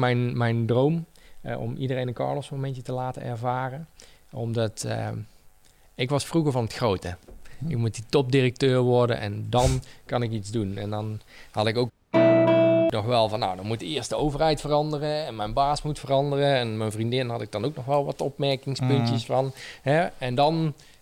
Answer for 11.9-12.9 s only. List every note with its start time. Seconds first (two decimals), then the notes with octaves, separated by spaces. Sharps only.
12.14 B1 B2 A3 D4 E4
12.47 E4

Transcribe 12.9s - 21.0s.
nog wel van, nou, dan moet eerst de overheid veranderen en mijn baas moet veranderen. En mijn vriendin had ik dan ook nog wel wat opmerkingspuntjes van. Hè? En dan,